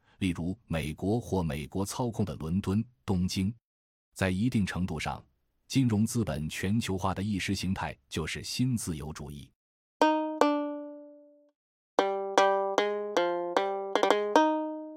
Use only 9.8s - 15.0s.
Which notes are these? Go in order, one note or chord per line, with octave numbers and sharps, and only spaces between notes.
D#4
D4
G3
G3
G#3
F3
G3
G#3
G3
G#3
D#4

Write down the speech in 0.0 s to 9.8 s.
例如美国或美国操控的伦敦、东京。在一定程度上，金融资本全球化的意识形态就是新自由主义。